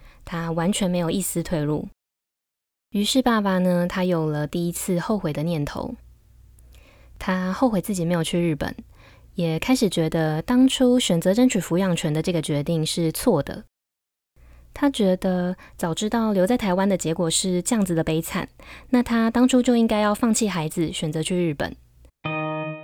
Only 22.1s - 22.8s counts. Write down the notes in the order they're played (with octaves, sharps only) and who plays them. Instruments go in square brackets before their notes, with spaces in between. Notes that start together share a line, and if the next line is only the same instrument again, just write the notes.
[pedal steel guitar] D#3 D#5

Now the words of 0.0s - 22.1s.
他完全没有一丝退路。于是，爸爸呢，他有了第一次后悔的念头。他后悔自己没有去日本，也开始觉得当初选择争取抚养权的这个决定是错的。他觉得早知道留在台湾的结果是这样子的悲惨，那他当初就应该要放弃孩子，选择去日本。